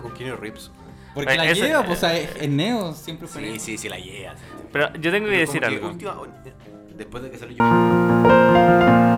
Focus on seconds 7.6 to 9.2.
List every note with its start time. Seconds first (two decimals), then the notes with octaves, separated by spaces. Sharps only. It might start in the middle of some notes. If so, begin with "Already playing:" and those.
Already playing: A#2 A#4
7.71 F3
7.90 F3
8.10 A#2
8.25 A#4
8.29 A#2 C5
8.49 F3
8.55 F5
8.68 F3
8.81 F5
8.88 A#2